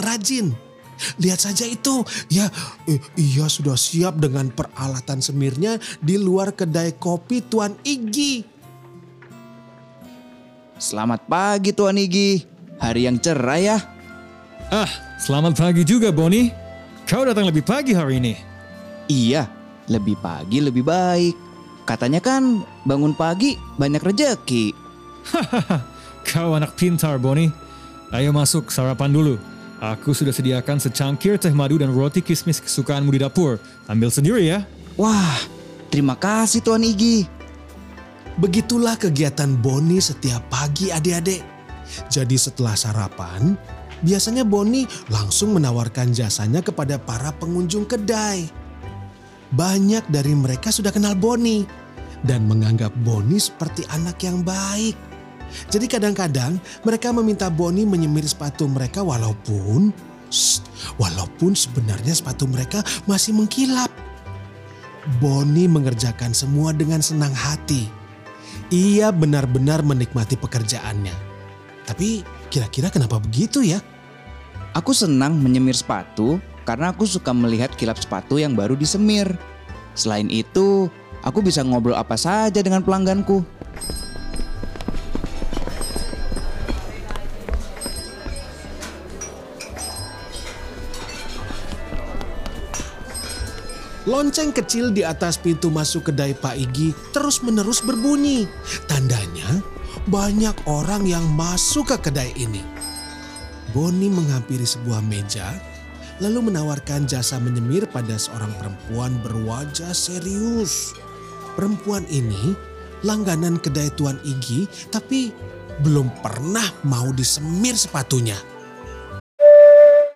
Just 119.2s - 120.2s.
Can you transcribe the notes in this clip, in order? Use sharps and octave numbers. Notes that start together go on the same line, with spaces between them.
D5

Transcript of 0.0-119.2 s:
rajin. Lihat saja itu, ya eh, ia sudah siap dengan peralatan semirnya di luar kedai kopi Tuan Igi. Selamat pagi Tuan Igi. Hari yang cerah ya. Ah, selamat pagi juga Boni. Kau datang lebih pagi hari ini. Iya, lebih pagi lebih baik. Katanya kan bangun pagi banyak rejeki. Hahaha, kau anak pintar Boni. Ayo masuk sarapan dulu. Aku sudah sediakan secangkir teh madu dan roti kismis kesukaanmu di dapur. Ambil sendiri ya. Wah, terima kasih Tuan Igi. Begitulah kegiatan Boni setiap pagi adik-adik. Jadi setelah sarapan, biasanya Boni langsung menawarkan jasanya kepada para pengunjung kedai. Banyak dari mereka sudah kenal Boni dan menganggap Boni seperti anak yang baik. Jadi kadang-kadang mereka meminta Boni menyemir sepatu mereka walaupun shh, walaupun sebenarnya sepatu mereka masih mengkilap. Boni mengerjakan semua dengan senang hati ia benar-benar menikmati pekerjaannya. Tapi kira-kira kenapa begitu ya? Aku senang menyemir sepatu karena aku suka melihat kilap sepatu yang baru disemir. Selain itu, aku bisa ngobrol apa saja dengan pelangganku. Lonceng kecil di atas pintu masuk kedai Pak Igi terus-menerus berbunyi. Tandanya banyak orang yang masuk ke kedai ini. Boni menghampiri sebuah meja lalu menawarkan jasa menyemir pada seorang perempuan berwajah serius. Perempuan ini langganan kedai Tuan Igi tapi belum pernah mau disemir sepatunya.